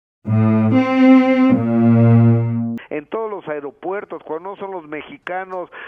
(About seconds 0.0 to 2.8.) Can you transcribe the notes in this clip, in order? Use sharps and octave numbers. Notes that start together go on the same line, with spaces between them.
A2
C4
A#2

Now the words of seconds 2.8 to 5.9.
En todos los aeropuertos, cuando no son los mexicanos,